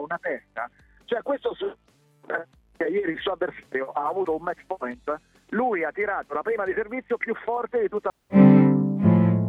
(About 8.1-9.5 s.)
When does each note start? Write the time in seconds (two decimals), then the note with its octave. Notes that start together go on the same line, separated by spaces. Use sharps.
8.32 D3 G3 C4
8.99 A2 F3 G#3